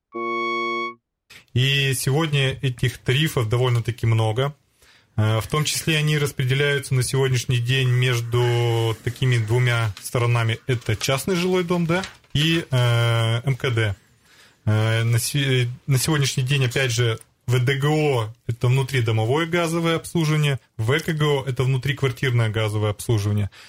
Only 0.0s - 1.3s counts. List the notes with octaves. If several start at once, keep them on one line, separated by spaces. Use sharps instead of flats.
A#2 C#6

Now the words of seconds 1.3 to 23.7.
и сегодня этих тарифов довольно-таки много. Э, в том числе они распределяются на сегодняшний день между такими двумя сторонами. Это частный жилой дом, да, и э, МКД. Э, на, на сегодняшний день, опять же, ВДГО– это внутридомовое газовое обслуживание, ВКГО– это внутриквартирное газовое обслуживание.